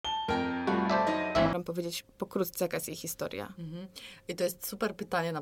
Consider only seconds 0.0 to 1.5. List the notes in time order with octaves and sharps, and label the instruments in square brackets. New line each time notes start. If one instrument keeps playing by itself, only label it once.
[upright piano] A5 [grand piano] G7
[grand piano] F2 [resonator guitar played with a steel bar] A#4 G5 A#5
[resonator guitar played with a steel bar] B2 [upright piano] G3 A3 F4 [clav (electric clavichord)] F#4
[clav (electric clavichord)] C5 D5 E5 [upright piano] A5
[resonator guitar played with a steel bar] F#3 D#4 D#5
[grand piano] G#1 E3 [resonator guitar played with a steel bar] A#2 [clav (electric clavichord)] C4 E4 E5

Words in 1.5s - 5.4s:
nam powiedzieć pokrótce, jaka jest jej historia? Mhm. I to jest super pytanie na